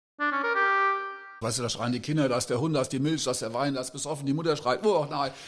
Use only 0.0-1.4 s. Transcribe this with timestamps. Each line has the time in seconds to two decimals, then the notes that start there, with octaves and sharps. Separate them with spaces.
0.20 D4
0.32 C#4
0.43 A#4
0.55 G4